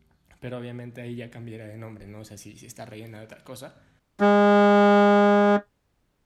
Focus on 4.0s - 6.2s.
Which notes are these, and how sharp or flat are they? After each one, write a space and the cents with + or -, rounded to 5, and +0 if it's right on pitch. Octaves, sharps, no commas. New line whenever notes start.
G#3 -30